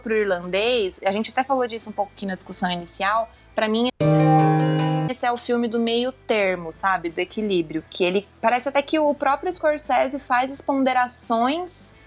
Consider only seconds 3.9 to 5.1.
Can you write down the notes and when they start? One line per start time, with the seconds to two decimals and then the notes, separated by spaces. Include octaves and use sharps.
4.00 D#3 G3
4.20 C4
4.39 C#3
4.59 C4
4.79 E3